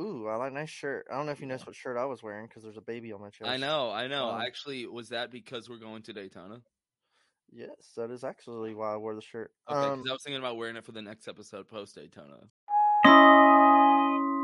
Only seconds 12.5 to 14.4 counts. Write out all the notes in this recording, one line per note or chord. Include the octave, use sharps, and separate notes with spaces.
G#5
C#4 E4 D#5 C6 D#6 B6